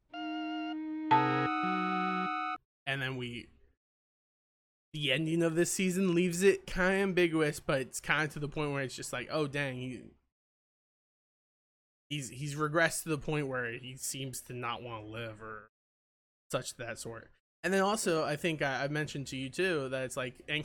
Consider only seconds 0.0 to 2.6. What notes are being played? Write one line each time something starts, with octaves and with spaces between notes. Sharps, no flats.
D#4 F5
C3 G#4 A#4 F#5 A5 D#6 E6
F#3